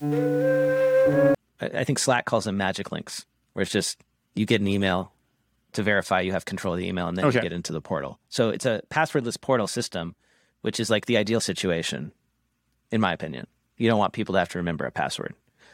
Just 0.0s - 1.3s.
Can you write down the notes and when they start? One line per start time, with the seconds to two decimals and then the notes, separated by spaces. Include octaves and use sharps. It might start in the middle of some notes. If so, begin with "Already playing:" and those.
Already playing: D3
0.12 A#4
0.17 B4
0.41 C5
1.06 D3
1.12 C#3 C#5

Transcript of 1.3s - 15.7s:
I think Slack calls them magic links, where it's just you get an email to verify you have control of the email, and then Okay. you get into the portal. So it's a passwordless portal system, which is like the ideal situation, in my opinion. You don't want people to have to remember a password.